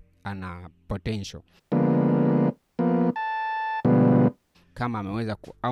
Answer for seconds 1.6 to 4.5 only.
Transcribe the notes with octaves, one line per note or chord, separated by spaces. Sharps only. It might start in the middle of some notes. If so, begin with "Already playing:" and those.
D3 F3 G#3 A#3 B3
F3 A#3 B3
A5
B2 D3 F3 G3 G#3 B3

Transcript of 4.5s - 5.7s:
Kama ameweza ku